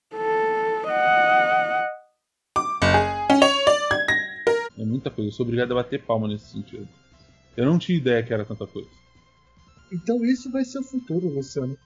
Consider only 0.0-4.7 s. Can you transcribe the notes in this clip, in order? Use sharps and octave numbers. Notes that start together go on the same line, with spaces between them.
A4
D#5 F#5
D6
F#1
G#4
C#4
C#5
D5
G#6
A#6
A#4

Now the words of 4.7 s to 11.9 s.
É muita coisa. Eu sou obrigado a bater palma nesse sentido. Eu não tinha ideia que era tanta coisa. Então isso vai ser o futuro, Luciano.